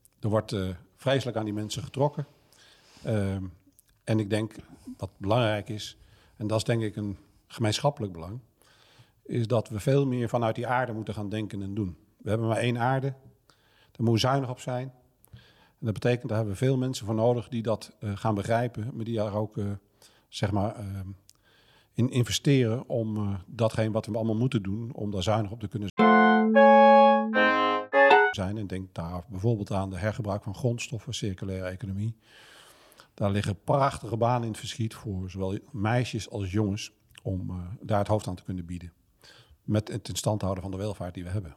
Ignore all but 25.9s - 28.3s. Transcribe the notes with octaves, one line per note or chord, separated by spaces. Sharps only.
F3 A3 F#5 C6
C#5 G#5
G#2 C4
C#4 G#4 A5
G#4 F#5 A5 A#5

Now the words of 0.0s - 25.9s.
er wordt vreselijk aan die mensen getrokken. Ehm, en ik denk, wat belangrijk is, en dat is denk ik een gemeenschappelijk belang, is dat we veel meer vanuit die aarde moeten gaan denken en doen. We hebben maar één aarde, daar moeten we zuinig op zijn. En dat betekent, daar hebben we veel mensen voor nodig die dat uh, gaan begrijpen, maar die daar ook, uh, zeg maar, uh, in investeren om datgene wat we allemaal moeten doen, om daar zuinig op te kunnen